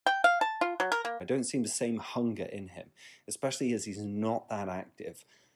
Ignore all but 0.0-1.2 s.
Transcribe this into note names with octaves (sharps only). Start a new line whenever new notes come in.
G5
F5
A5
F4
F#3
A#4
A#3